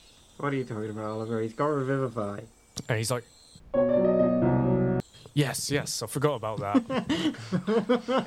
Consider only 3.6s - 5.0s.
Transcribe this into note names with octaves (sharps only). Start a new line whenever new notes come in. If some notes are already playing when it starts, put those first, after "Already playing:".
B2 C#5
D5
F#3
D#5
B2 D#5
C2
F#3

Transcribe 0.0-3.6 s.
What are you talking about, Oliver? He's got Revivify. and he's like.